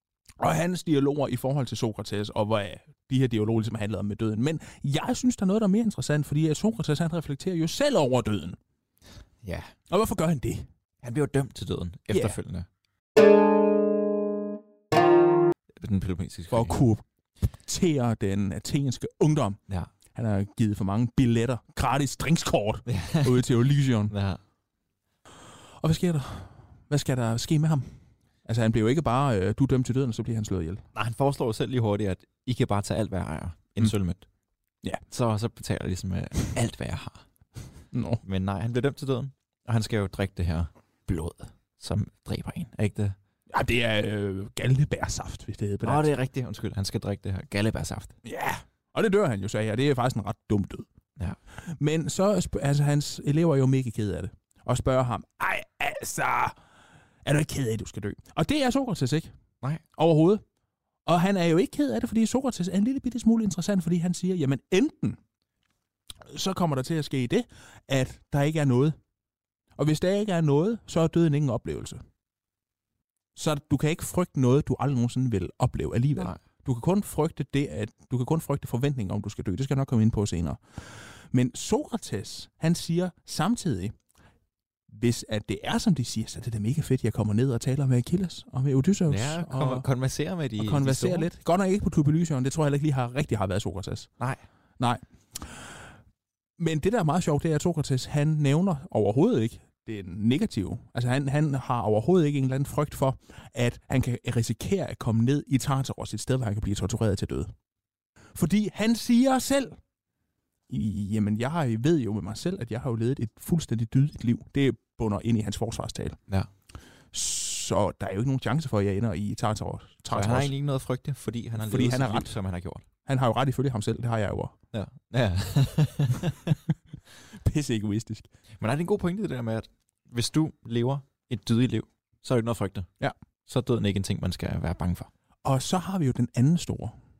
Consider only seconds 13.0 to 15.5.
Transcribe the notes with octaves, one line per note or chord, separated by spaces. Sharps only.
G#3 D4 A4
D#3 F3 F4